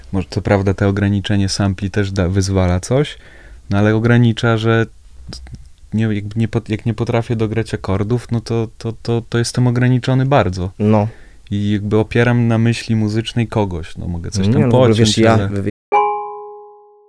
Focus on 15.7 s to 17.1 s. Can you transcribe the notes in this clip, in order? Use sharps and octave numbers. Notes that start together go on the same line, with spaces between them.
G#4 G#5 B5 C6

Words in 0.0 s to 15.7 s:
to prawda, te ograniczenie sampli też da, wyzwala coś, no ale ogranicza, że nie, jak, nie, jak nie potrafię dograć akordów, no to, to, to, to jestem ograniczony bardzo. No, I jakby opieram na myśli muzycznej kogoś. No mogę coś nie, tam no, w ogóle, pociąć, wiesz, ja ale...